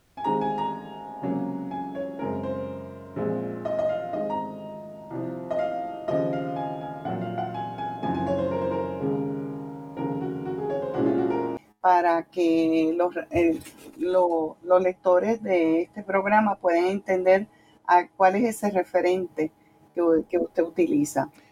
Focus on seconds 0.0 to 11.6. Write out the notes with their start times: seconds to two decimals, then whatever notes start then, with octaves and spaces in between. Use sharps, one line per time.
0.17 G#5
0.24 D#2 D#3 G#3 C4 A#5
0.41 G#5
0.58 A#5
1.22 C#2 C3 F#3 A#3 C#4
1.71 G#5
1.95 C#5
2.19 F#2 C#3 G#3 C4 A#4
2.43 C5
3.16 A#1 A#2 G#3 C4
3.65 D#5
3.79 D#5
3.89 F5
4.13 G#2 D#3 G#3 C4 D#5
4.30 A#5
5.10 C2 C3 F3
5.51 D#5
5.59 F5
6.08 D#2 C#3 F3 D#5
6.33 F5
6.56 G#5
6.81 G#5
7.05 A#1 A#2 F#3 F#5
7.21 F5
7.38 F#5
7.54 G#5
7.78 G#5
8.02 F#1 F#2 F3 C4 G#5
8.14 G#5
8.27 C#5
8.38 C5
8.51 A#4
8.61 C5
8.71 A#4
9.00 D#2 C#3 G#3
9.96 F1 D#2 C#3 A#4
10.21 F#4
10.46 F#4
10.58 G#4
10.70 C#5
10.82 C5
10.94 C2 A#2 G#3 C#4 F#4
11.06 F4
11.18 F#4
11.30 A#4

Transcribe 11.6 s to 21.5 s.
para que los, los lectores de este programa puedan entender cuál es ese referente que, usted utiliza.